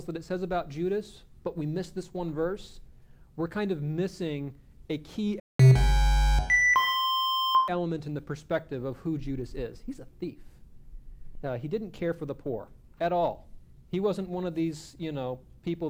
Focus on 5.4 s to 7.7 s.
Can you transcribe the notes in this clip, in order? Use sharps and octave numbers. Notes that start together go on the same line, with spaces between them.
C3
G1
B6
C6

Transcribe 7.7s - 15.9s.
element in the perspective of who Judas is. He's a thief. Uh, he didn't care for the poor at all. He wasn't one of these, you know, people